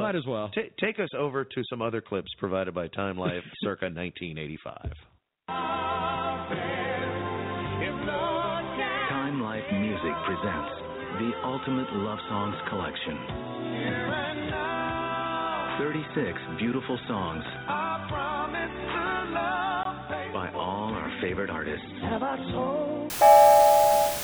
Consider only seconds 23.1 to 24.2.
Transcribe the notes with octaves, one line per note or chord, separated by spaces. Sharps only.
D5 E5 G#5